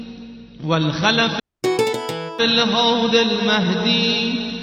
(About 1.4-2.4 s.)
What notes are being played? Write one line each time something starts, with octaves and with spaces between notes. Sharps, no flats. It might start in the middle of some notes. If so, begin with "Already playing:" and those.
E3 F#4
A4
B3
E4
E3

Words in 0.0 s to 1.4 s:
والخلف